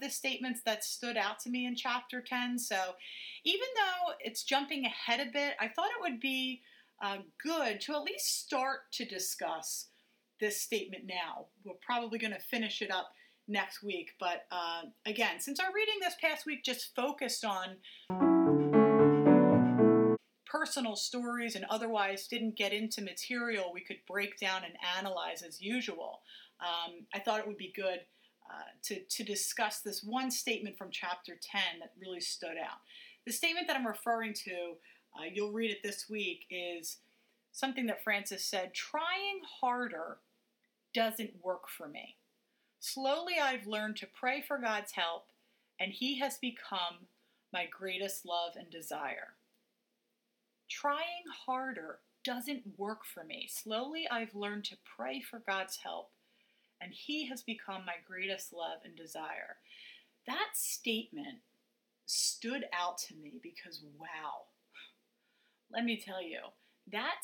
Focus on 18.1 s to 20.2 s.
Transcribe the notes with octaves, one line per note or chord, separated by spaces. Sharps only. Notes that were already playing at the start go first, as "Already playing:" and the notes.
Already playing: F#3
C#4 E4
D3
A3 C#4
D3
F#3 B3 D4
B2
A3 E4